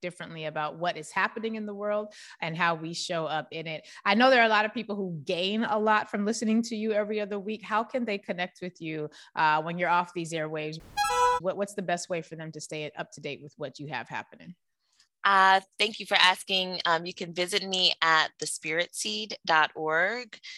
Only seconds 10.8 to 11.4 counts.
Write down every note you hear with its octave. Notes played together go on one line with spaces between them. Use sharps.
G#5
E6
B4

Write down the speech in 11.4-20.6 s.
What, what's the best way for them to stay up to date with what you have happening? Uh, thank you for asking. Um, you can visit me at thespiritseed.org.